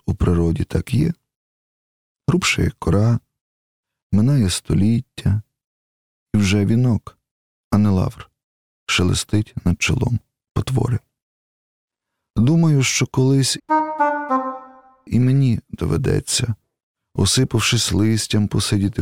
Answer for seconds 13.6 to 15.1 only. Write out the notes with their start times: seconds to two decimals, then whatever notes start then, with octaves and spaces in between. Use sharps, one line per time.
13.70 D#4
13.99 D4
14.30 C4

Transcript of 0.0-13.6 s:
у природі так є грубшає кора, минає століття, і вже вінок, а не лавр, шелестить над чолом потвори. Думаю, що колись